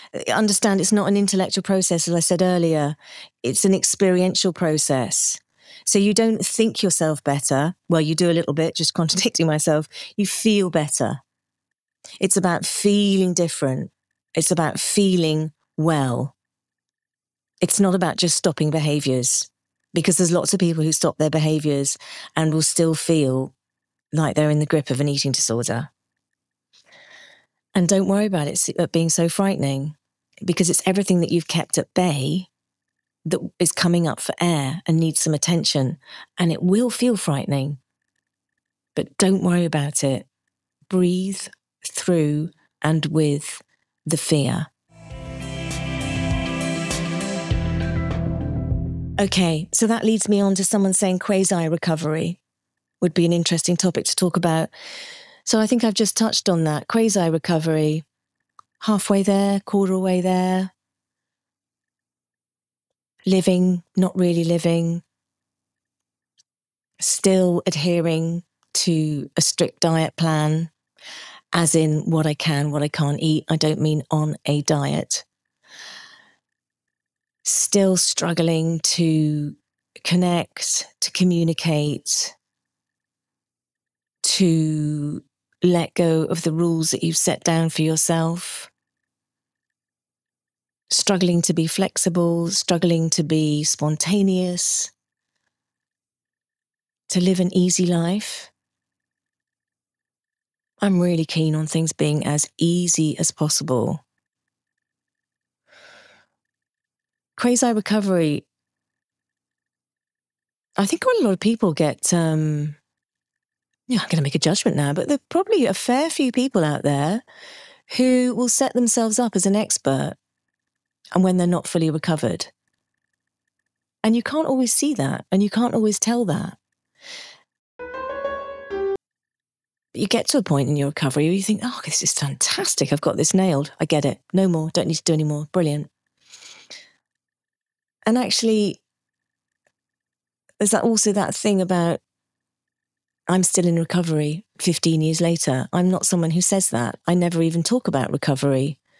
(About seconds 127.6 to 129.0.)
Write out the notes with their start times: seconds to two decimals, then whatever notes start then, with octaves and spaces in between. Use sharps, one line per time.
127.79 B4
127.94 C5
128.09 C#5
128.25 C#5
128.70 G4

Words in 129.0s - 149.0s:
you get to a point in your recovery where you think, oh, this is fantastic. I've got this nailed. I get it. No more. Don't need to do any more. Brilliant. And actually, there's that also that thing about I'm still in recovery 15 years later. I'm not someone who says that. I never even talk about recovery.